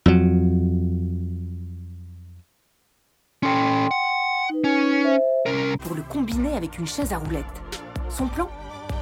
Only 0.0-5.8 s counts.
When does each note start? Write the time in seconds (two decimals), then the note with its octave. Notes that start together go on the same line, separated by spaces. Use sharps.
0.06 F2 F#3
3.43 C#4 A4 G5 C6
3.91 F#5
4.50 D#4 B4
4.64 C#4
5.04 C5 E5
5.46 C2 C#4 A#4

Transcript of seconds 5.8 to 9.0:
pour le combiner avec une chaise à roulettes. Son plan?